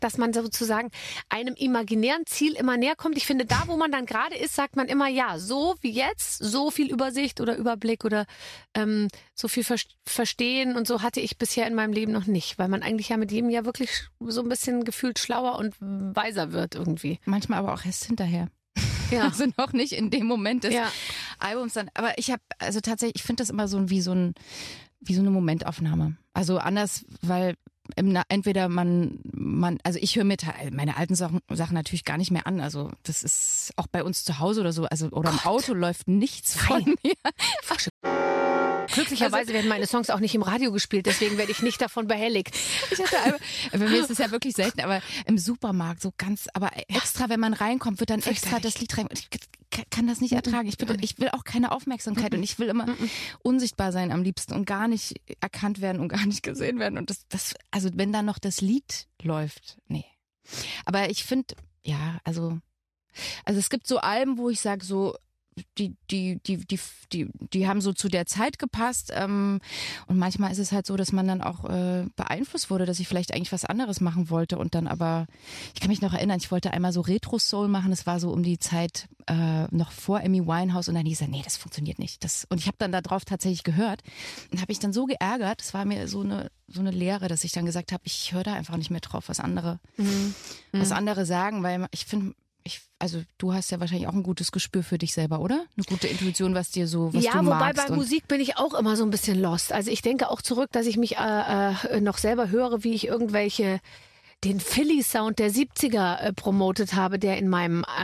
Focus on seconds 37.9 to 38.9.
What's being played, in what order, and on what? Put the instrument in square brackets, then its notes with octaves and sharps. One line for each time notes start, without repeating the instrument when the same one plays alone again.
[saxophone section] F2 C3 F#3 C#4 G4 A#4